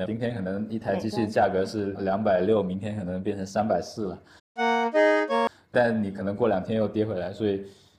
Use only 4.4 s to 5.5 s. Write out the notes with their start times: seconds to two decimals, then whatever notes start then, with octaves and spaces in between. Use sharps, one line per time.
4.58 A#3 F#5
4.94 D#4 G#4 D#5
5.29 A#3 C#5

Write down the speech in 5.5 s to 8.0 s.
但你可能过两天又跌回来，所以